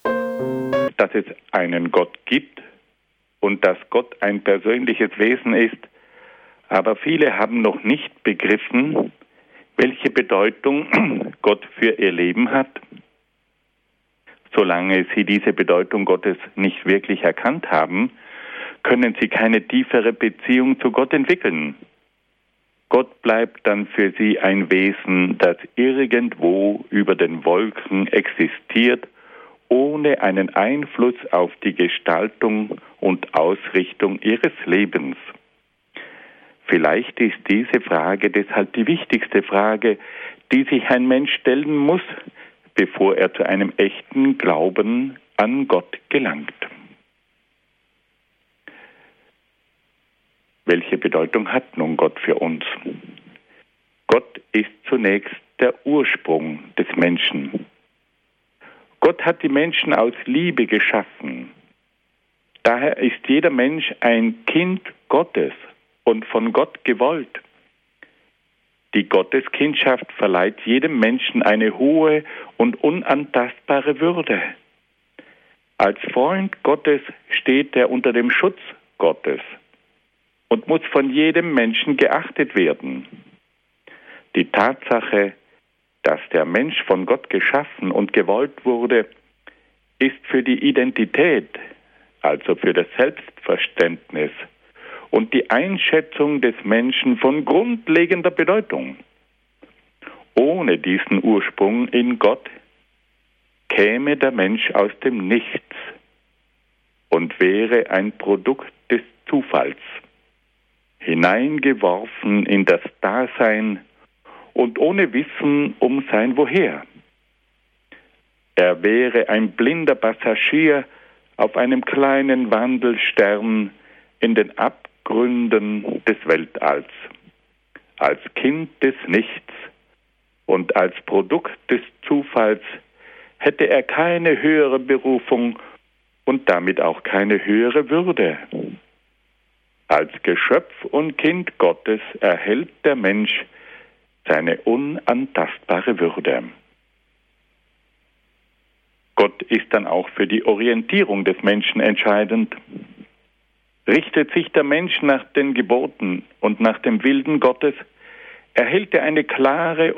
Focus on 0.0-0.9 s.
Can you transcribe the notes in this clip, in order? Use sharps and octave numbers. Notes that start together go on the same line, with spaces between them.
A#3 C5
C3
C#5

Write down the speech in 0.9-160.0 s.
dass es einen Gott gibt und dass Gott ein persönliches Wesen ist, aber viele haben noch nicht begriffen, welche Bedeutung Gott für ihr Leben hat. Solange sie diese Bedeutung Gottes nicht wirklich erkannt haben, können sie keine tiefere Beziehung zu Gott entwickeln. Gott bleibt dann für sie ein Wesen, das irgendwo über den Wolken existiert, ohne einen Einfluss auf die Gestaltung und Ausrichtung ihres Lebens. Vielleicht ist diese Frage deshalb die wichtigste Frage, die sich ein Mensch stellen muss, bevor er zu einem echten Glauben an Gott gelangt. Welche Bedeutung hat nun Gott für uns? Gott ist zunächst der Ursprung des Menschen. Gott hat die Menschen aus Liebe geschaffen. Daher ist jeder Mensch ein Kind Gottes und von Gott gewollt. Die Gotteskindschaft verleiht jedem Menschen eine hohe und unantastbare Würde. Als Freund Gottes steht er unter dem Schutz Gottes und muss von jedem Menschen geachtet werden. Die Tatsache, dass der Mensch von Gott geschaffen und gewollt wurde, ist für die Identität, also für das Selbstverständnis und die Einschätzung des Menschen von grundlegender Bedeutung. Ohne diesen Ursprung in Gott käme der Mensch aus dem Nichts und wäre ein Produkt des Zufalls hineingeworfen in das Dasein und ohne Wissen um sein Woher. Er wäre ein blinder Passagier auf einem kleinen Wandelstern in den Abgründen des Weltalls, als Kind des Nichts und als Produkt des Zufalls hätte er keine höhere Berufung und damit auch keine höhere Würde. Als Geschöpf und Kind Gottes erhält der Mensch seine unantastbare Würde. Gott ist dann auch für die Orientierung des Menschen entscheidend. Richtet sich der Mensch nach den Geboten und nach dem Wilden Gottes, erhält er eine klare